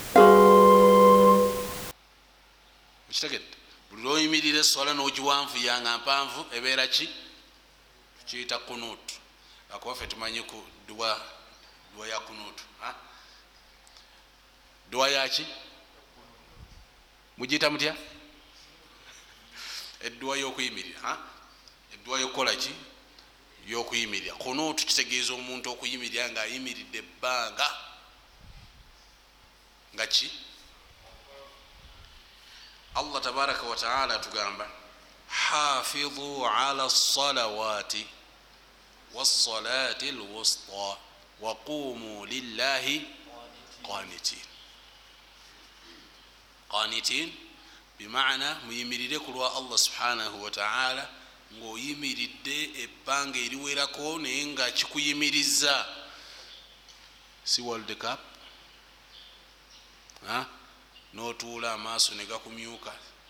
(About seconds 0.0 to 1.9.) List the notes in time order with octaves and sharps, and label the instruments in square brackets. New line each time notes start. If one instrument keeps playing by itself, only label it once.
[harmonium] G3 [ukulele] F#4 G#4 F5 [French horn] B4 [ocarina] C6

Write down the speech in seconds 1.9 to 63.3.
mukitegedde buli lwoyimirira esola nogiwanvu yanga mpanvu ebeera ki? Tukiyita kunut akubaffe tumanyi ku dwa dwa ya kunut dwa yaki mugiyita mutya? Edduwa yokuyimirira edduwa yokukola ki? Yokuyimirira. Kunutu kitegeeza omuntu okuyimirira nga ayimiridde ebbanga. Nga ki? Allah tabaraka wataala tugamba hafidhu ala lsalawati wasalati lwusta waqumu lillahi qanitin. Qanitin bimana muyimirire ku lwa allah subhanahu wataala ngaoyimiridde ebbanga eriwerako naye nga kikuyimiriza si world cup? Notuula amaaso negakumyuka